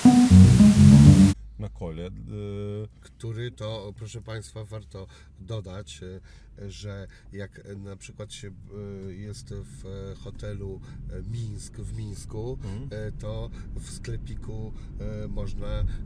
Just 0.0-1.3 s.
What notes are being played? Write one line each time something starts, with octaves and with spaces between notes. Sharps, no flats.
B3
F#2
B1
G#3
F#1
D2
G2
G2